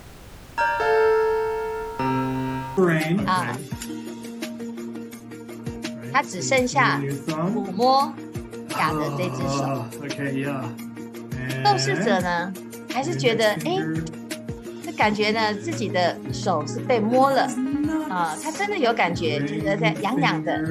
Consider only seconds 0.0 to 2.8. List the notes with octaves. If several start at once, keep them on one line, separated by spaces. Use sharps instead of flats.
D5 A#5 F6 G6 G#6
A4 F5
C3 A#5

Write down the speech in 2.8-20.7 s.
啊，他只剩下抚摸。假的这只手，受试者呢，还是觉得哎，这感觉呢，自己的手是被摸了啊，他真的有感觉，觉得在痒痒的。